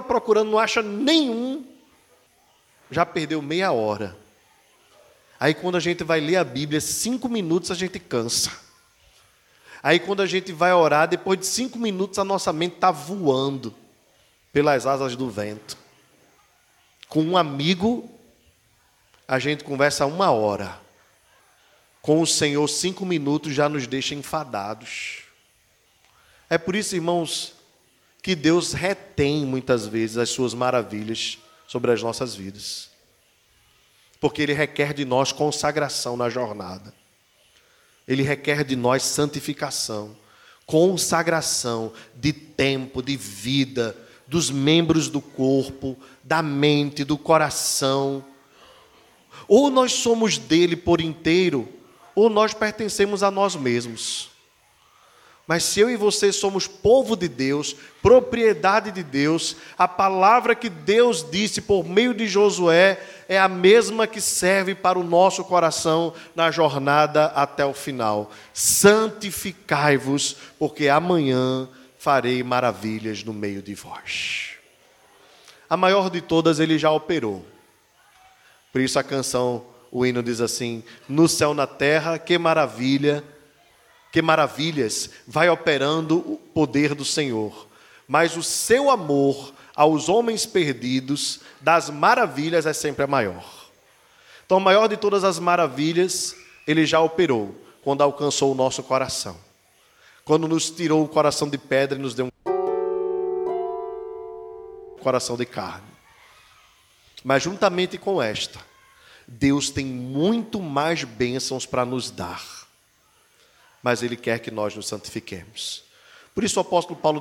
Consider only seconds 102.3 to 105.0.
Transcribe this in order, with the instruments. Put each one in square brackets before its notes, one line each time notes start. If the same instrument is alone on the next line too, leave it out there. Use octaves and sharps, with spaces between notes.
[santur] F#3 G4 A#5
A4
F5 B5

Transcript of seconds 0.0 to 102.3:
procurando, não acha nenhum. Já perdeu meia hora. Aí quando a gente vai ler a Bíblia, cinco minutos a gente cansa. Aí quando a gente vai orar, depois de cinco minutos a nossa mente está voando pelas asas do vento. Com um amigo, a gente conversa uma hora. Com o Senhor, cinco minutos já nos deixa enfadados. É por isso, irmãos, que Deus retém muitas vezes as suas maravilhas sobre as nossas vidas. Porque Ele requer de nós consagração na jornada. Ele requer de nós santificação, consagração de tempo, de vida, dos membros do corpo, da mente, do coração. Ou nós somos dele por inteiro, ou nós pertencemos a nós mesmos. Mas se eu e você somos povo de Deus, propriedade de Deus, a palavra que Deus disse por meio de Josué é a mesma que serve para o nosso coração na jornada até o final. Santificai-vos, porque amanhã farei maravilhas no meio de vós. A maior de todas ele já operou. Por isso a canção, o hino diz assim: No céu, na terra, que maravilha que maravilhas vai operando o poder do Senhor. Mas o seu amor aos homens perdidos das maravilhas é sempre a maior. Então, a maior de todas as maravilhas, ele já operou quando alcançou o nosso coração. Quando nos tirou o coração de pedra e nos deu um